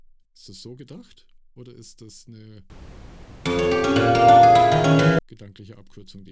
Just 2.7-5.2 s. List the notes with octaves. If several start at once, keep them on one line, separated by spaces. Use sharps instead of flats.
F2
C#5
G4
C#4
A#2
A#3
D4
G#4
E4
D#3
C#4
E3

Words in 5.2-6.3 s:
gedankliche Abkürzung, die